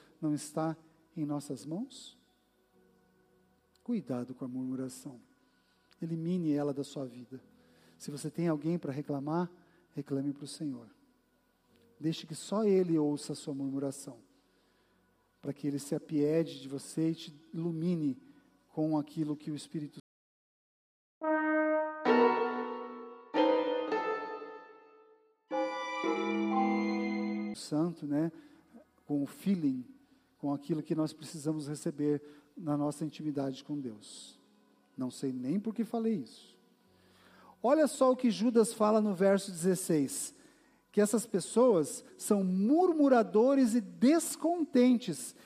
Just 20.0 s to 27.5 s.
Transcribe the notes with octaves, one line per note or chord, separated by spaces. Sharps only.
D#4
B3 F#4 A4 A#4
D4 D#4 B4 C5
G#4 A4
D#4 C5 G#5 B5 D6
G#3 E4 F#4 A#4 G#5
B3 G5 C6 C7